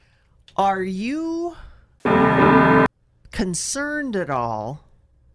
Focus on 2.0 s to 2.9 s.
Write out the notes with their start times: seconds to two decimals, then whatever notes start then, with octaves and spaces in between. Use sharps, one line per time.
2.05 F1 D#2 D3 G3
2.38 F1 D#2 D3 G3